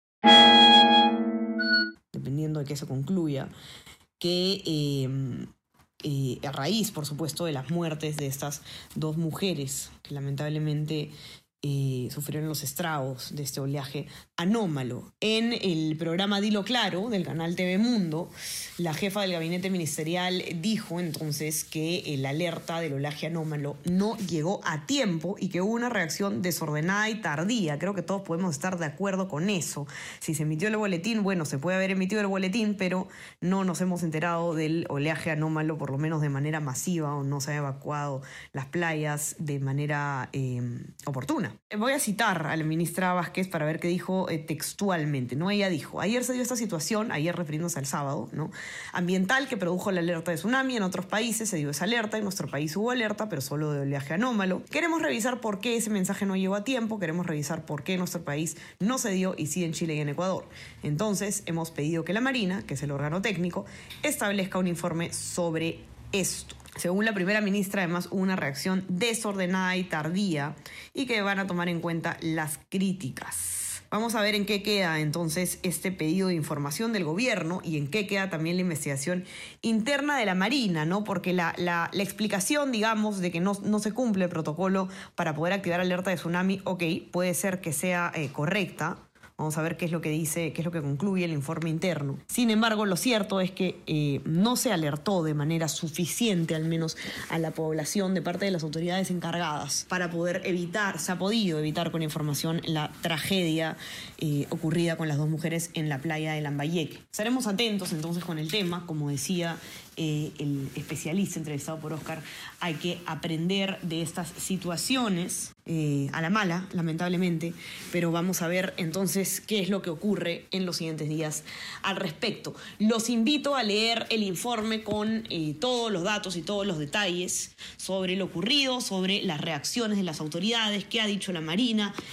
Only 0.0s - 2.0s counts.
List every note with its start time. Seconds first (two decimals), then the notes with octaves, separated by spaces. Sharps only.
0.24 A3 A#3 E4 G#5
1.59 F#6